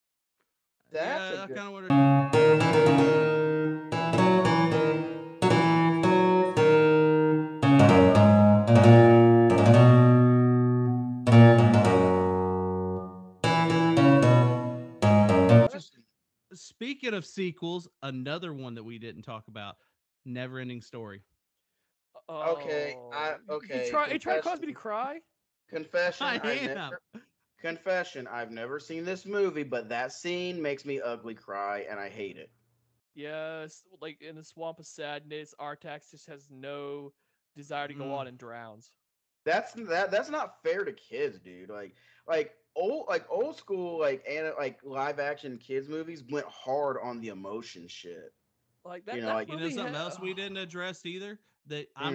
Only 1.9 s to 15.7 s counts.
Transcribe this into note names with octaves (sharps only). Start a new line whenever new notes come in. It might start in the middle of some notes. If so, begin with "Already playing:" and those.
Already playing: C#3
D#3
E3
D#3
C#3
D#3
E3
E3
F#3
E3
D#3
F#3
E3
F#3
D#3
C#3
G#2
F#2
G#2
A#2
G#2
A#2
F#2
G#2
A#2
B2
B2
A#2
G#2
G#2
F#2
E3
E3
C#3
B2
G#2
F#2
A#2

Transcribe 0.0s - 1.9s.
That's yeah, a I good kind of wonder.